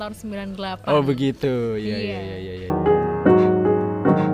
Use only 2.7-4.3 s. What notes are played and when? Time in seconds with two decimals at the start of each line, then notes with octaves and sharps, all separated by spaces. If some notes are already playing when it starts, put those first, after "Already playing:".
Already playing: E2 D#3 F#3
2.86 G#4
3.25 G#2 F#3 F#4
3.65 G#4
4.05 G#2 D#3 F#3 F#4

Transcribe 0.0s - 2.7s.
tahun 98. Oh begitu, iya iya Iya. iya iya iya.